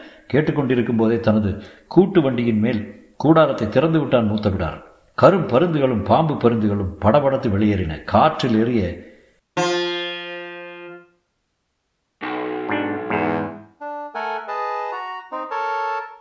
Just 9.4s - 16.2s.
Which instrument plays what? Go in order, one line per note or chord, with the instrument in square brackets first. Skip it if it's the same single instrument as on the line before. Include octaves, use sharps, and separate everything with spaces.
[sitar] F3
[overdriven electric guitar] B1
[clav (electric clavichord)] G#2 D4
[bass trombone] E2 [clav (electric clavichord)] G#2
[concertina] D4
A3 A4 A#4 F#5 G#5
G#4 B4 D#5 A5
F#4 A#5
C4 D#4
A4 A#4 C#5 A5